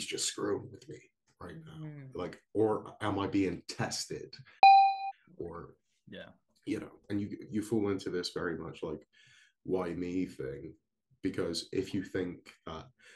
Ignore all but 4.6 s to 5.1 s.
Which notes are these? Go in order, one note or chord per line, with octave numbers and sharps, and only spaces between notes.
G5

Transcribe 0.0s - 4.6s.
just screwing with me right now. Mm-hmm. Like, or am I being tested?